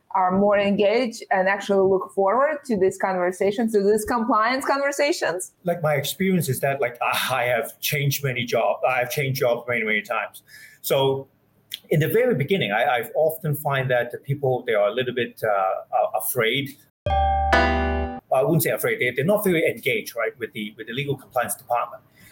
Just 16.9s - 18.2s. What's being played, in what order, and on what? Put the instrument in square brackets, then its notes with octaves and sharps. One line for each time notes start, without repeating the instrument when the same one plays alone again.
[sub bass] D2 [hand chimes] D5 G5
[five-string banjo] E3 G3 F4 [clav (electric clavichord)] B3